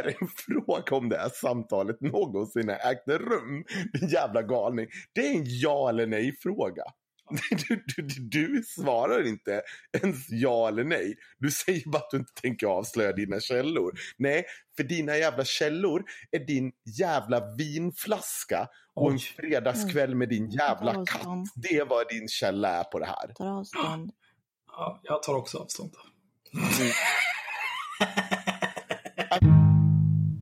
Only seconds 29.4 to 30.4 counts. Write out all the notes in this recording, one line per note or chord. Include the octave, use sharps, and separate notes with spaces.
G#2 D#3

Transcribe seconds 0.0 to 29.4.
är en fråga om det här samtalet någonsin har ägt rum. Din jävla galning. Det är en ja eller nej fråga. Du, du, du, svarar inte ens ja eller nej. Du säger bara att du inte tänker avslöja dina källor. Nej, för dina jävla källor är din jävla vinflaska och en fredagskväll med din jävla katt. Det är vad din källa är på det här. Tar avstånd. Ja, jag tar också avstånd. ja,